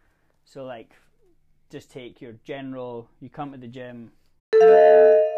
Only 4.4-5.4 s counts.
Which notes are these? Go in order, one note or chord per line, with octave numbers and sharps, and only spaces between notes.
A4
F5
D#5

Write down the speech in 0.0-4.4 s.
So like, just take your general. You come to the gym